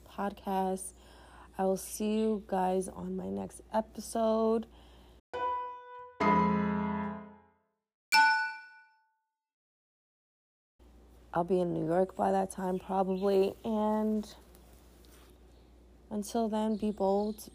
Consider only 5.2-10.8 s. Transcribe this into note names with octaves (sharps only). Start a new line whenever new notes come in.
B4
F2 G#3 E5 B5 D#6 C7
A5 F#6 D7